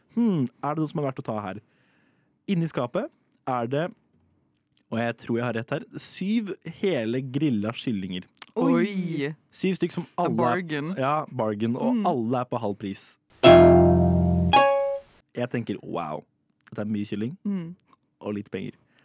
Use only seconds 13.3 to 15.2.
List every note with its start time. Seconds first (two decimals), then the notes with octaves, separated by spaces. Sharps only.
13.44 C2 F2 C#3 D#4 F4 E5
14.53 C#5 G#5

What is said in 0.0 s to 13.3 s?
Hm, er det noe som er verdt å ta her? Inni skapet er det, og jeg tror jeg har rett her, syv hele grilla kyllinger. Oi! Syv stykk som A alle er ja, bargain, og Mm. alle er på halv pris.